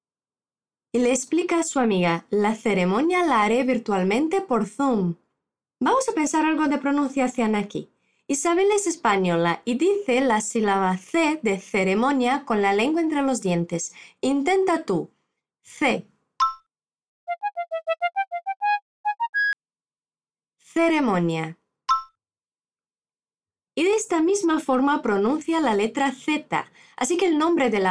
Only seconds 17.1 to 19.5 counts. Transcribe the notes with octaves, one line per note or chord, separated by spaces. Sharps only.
F5
G#5
F5
E5
E5
F5
G5
F5
G5
G#5
G#5
A#5
G#6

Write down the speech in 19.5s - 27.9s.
Ceremonia. Y de esta misma forma pronuncia la letra Z, así que el nombre de la